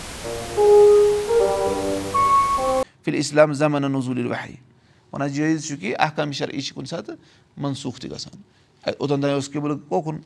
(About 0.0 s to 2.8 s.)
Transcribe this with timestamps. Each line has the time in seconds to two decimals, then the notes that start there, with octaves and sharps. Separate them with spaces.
0.24 A#2
0.58 G#4
1.28 A#4
1.39 G3
1.66 G2
2.14 C#6
2.58 C4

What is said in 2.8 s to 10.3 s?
فِل اِسلام زمانن نظوٗل وحی وَنان جٲیِز چھُ کہِ احکامِ شرعی چھِ کُنہِ ساتہٕ منسوٗخ تہِ گژھان اوٚتن تانۍ اوس قبلہٕ کوکُن